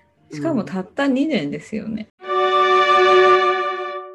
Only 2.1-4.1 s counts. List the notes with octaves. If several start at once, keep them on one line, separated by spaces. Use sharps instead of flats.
F#4 D5